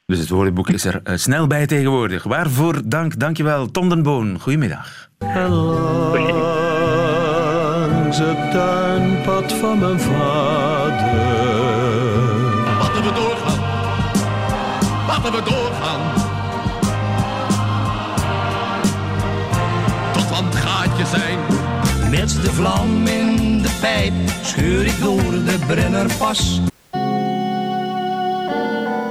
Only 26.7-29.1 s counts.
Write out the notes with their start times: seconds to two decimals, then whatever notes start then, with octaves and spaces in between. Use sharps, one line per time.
26.93 C#3 F3 G#3 C4 F#4
28.48 F#3 A3 C4 D4 F4 A#4
28.86 B3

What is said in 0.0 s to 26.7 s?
Dus het woordenboek is er uh, snel bij tegenwoordig. Waarvoor dank, dankjewel. Tom den Boon, goedemiddag. Langs het tuinpad van mijn vader. Laten we doorgaan. Laten we doorgaan. Tot wat gaat je zijn? Met de vlam in pijp scheur ik door de Brennerpas.